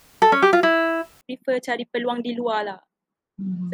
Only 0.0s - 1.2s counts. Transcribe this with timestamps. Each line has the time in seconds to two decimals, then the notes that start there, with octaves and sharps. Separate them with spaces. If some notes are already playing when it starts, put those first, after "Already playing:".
0.22 A4
0.32 C#4
0.42 G4
0.53 F4
0.63 E4